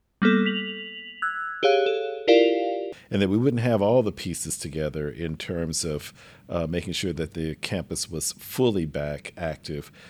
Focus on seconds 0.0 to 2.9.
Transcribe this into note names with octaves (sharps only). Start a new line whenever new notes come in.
G3 A#3 B3 A4
B6 F7 F#7
E6 F#6 G#6
G4 G#4 C#5 F5 F#6
A4
E4 F4 G4 A#4 D5 F5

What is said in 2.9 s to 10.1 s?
and that we wouldn't have all the pieces together in terms of uh, making sure that the campus was fully back active,